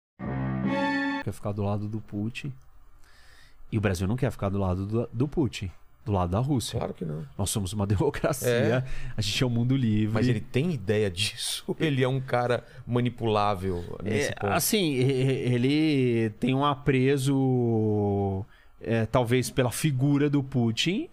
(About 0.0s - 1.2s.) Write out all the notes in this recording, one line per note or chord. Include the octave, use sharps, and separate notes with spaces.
C2
C#4 A5